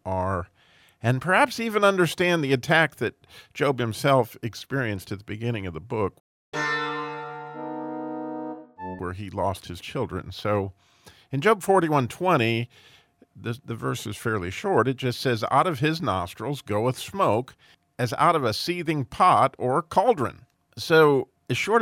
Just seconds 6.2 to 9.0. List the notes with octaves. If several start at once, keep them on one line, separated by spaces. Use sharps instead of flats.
D3 A#3 A#4
B3 D#4
F#2 A5